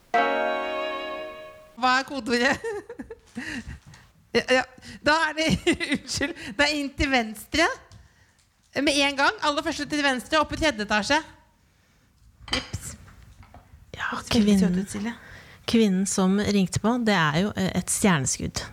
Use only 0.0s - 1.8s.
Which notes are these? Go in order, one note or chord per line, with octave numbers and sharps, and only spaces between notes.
A#3 C#4 D#4 F#4 C#5 D#5 F5 E6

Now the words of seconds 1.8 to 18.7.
Hva er kodeordet? Ja, ja. Da er det Unnskyld. Det er inn til venstre. Med en gang. Aller første til venstre, opp i tredje etasje. Ja, kvinnen, kvinnen som ringte på, det er jo eh, et stjerneskudd.